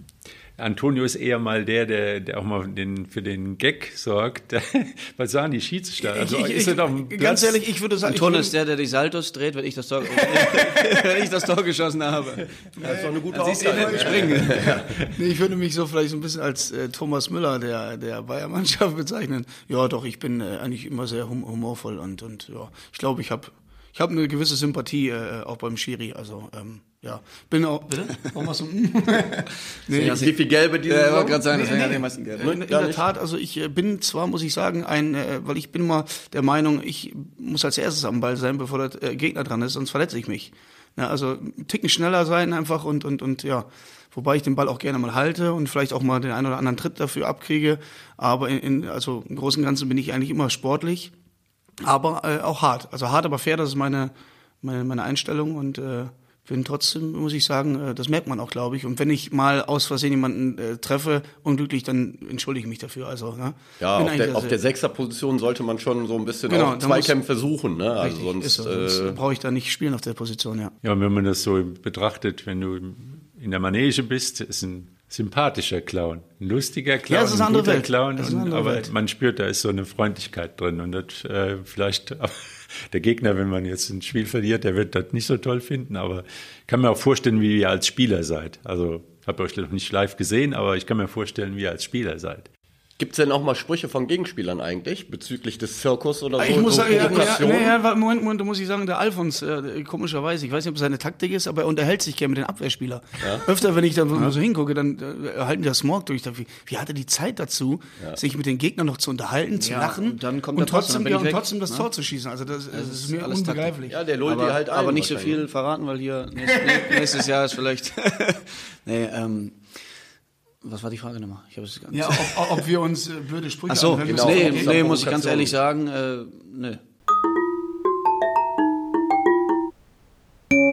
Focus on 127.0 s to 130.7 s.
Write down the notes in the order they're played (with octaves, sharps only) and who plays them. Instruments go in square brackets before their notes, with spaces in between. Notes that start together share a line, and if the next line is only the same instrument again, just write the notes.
[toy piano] D#6
E4
F4
F#4
A5
E5
A#5
D#4
E4
G5
F4
E4
[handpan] C#4 [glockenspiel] D7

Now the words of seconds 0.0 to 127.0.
Antonio ist eher mal der, der, der auch mal den, für den Gag sorgt. Was sagen die Schiedsrichter? Also Ich- ich- ist er doch ein ganz ehrlich, ich würde sagen, ich Anton würde, ist der, der die Saltos dreht, wenn ich das Tor, wenn ich das Tor geschossen habe. Das ist doch eine gute Aussage. springen. nee, ich würde mich so vielleicht so ein bisschen als äh, Thomas Müller der der Bayer-Mannschaft bezeichnen. Ja, doch, ich bin äh, eigentlich immer sehr hum humorvoll und und ja, ich glaube, ich habe ich habe eine gewisse Sympathie äh, auch beim Schiri. Also ähm, ja, bin auch. Bitte? Warum hast du? nee, wie viel Gelbe Ja, ich Saison? wollte gerade sagen, deswegen hat er die meisten Geld. in, in der Tat, also ich äh, bin zwar, muss ich sagen, ein, äh, weil ich bin immer der Meinung, ich muss als erstes am Ball sein, bevor der äh, Gegner dran ist, sonst verletze ich mich. Ja, also einen Ticken schneller sein einfach und und und ja, wobei ich den Ball auch gerne mal halte und vielleicht auch mal den einen oder anderen Tritt dafür abkriege. Aber in, in also im Großen und Ganzen bin ich eigentlich immer sportlich, aber äh, auch hart. Also hart, aber fair, das ist meine meine, meine Einstellung und äh, bin trotzdem, muss ich sagen, äh, das merkt man auch, glaube ich. Und wenn ich mal aus Versehen jemanden äh, treffe, unglücklich, dann entschuldige ich mich dafür. Also, ne? Ja, Bin auf der, auf der Sechserposition sollte man schon so ein bisschen Genau, auch Zweikämpfe suchen, ne? Also Richtig, sonst, so. Sonst äh, brauche ich da nicht spielen auf der Position, ja. Ja, und wenn man das so betrachtet, wenn du in der Manege bist, ist ein sympathischer Clown, ein lustiger Clown, Ja, ist ein guter Welt. Clown, ist und, aber Welt. man spürt, da ist so eine Freundlichkeit drin und das äh, vielleicht der Gegner, wenn man jetzt ein Spiel verliert, der wird das nicht so toll finden, aber ich kann mir auch vorstellen, wie ihr als Spieler seid. Also habe euch noch nicht live gesehen, aber ich kann mir vorstellen, wie ihr als Spieler seid. Gibt's denn auch mal Sprüche von Gegenspielern eigentlich bezüglich des Zirkus oder so? Ich muss so sagen, ja, ja, ja, Moment, Moment, da muss ich sagen, der Alfons, äh, komischerweise, ich weiß nicht, ob es seine Taktik ist, aber er unterhält sich gerne mit den Abwehrspielern. Öfter, wenn ich da mal so hingucke, dann äh, erhalten die das Smog durch. Wie, wie hat er die Zeit dazu, sich mit den Gegnern noch zu unterhalten, zu Ja, lachen und dann kommt und trotzdem, ja, ich und trotzdem das ne? Tor zu schießen? Also das, das ist mir alles Taktik. unbegreiflich. Ja, der lullt dir halt ein. aber nicht so viel verraten, weil hier nächstes, nächstes Jahr ist vielleicht. nee, ähm, was war die Frage nochmal? Ich habe es ganz. Ja, ob, ob wir uns äh, blöde Sprüche Ach so, genau. nee, nee, muss ich ganz ehrlich sagen, äh, nee.